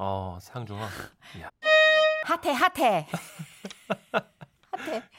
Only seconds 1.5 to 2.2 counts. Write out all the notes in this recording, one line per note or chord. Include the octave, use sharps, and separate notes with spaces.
D#5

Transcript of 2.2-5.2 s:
하태 하태. 하태